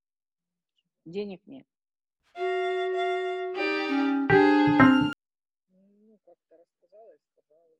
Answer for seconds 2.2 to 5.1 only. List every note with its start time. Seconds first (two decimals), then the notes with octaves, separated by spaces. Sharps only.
2.37 F#4 F5
2.94 F5
3.55 D#4 G4 D5
3.88 C#4
4.30 D4 G4 G#4 C5
4.80 C4 F6